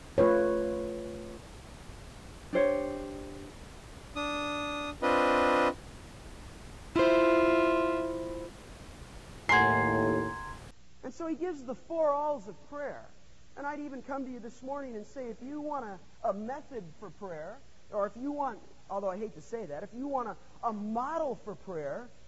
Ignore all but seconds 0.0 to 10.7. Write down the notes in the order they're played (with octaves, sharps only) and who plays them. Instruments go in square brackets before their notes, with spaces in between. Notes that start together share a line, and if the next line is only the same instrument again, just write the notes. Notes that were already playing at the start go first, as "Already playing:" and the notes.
[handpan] A3 F4 B4 C#5
[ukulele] D4 G4 C5 C#5
[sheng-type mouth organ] D4 D#6
C4 D4 F4 B4 D#5
[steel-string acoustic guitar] E4 C5 [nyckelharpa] F4 E5
[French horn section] D#2 A2 [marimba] F#5 G#5 [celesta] A#5 C6 G#6 [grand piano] C7